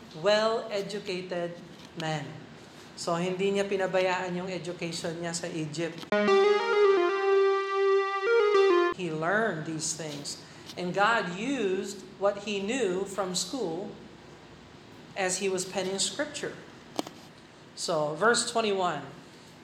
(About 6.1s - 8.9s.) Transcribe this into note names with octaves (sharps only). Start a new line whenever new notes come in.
G#3
G4
G#4
A#4
G#4
G4
F4
G4
A#4
G#4
G4
F4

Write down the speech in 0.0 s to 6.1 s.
well-educated man. So hindi niya pinabayaan yung education niya sa Egypt.